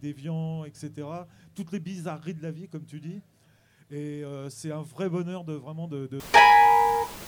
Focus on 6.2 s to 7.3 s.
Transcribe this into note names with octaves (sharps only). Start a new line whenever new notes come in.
A#4 G#5 A5 B5